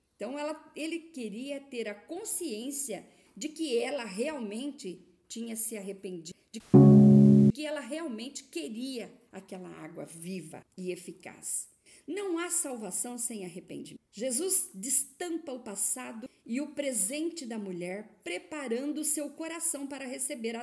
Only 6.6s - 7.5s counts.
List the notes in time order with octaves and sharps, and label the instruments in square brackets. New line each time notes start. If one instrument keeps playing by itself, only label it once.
[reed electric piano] C#3 G#3 C#4 F#4